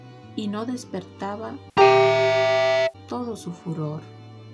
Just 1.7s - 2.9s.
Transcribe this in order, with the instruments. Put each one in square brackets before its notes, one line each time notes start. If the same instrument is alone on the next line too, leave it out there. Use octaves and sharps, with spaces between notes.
[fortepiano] G4 [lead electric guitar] E5 A#5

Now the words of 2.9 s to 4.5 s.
todo su furor.